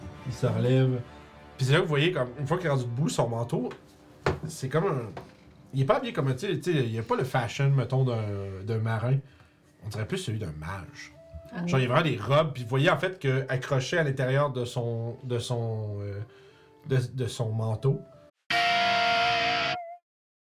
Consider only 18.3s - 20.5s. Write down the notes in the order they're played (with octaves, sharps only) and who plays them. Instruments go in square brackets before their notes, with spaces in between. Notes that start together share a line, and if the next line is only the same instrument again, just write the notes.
[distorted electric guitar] E4 A#4 [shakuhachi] F5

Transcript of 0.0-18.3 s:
il se relève. Puis c'est là que vous voyez, comme une fois qu'il est rendu debout, son manteau, c'est comme un. Il est pas habillé comme un. Tu sais, il n'y a pas le fashion, mettons, d'un marin. On dirait plus celui d'un mage. Genre, il y a vraiment des robes, puis vous voyez en fait que accroché à l'intérieur de son. de son. euh, de, de son manteau,